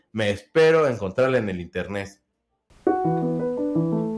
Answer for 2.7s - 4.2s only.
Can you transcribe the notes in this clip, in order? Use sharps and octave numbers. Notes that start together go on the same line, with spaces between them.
F#4
E3
B3
B4
D4
E3
A3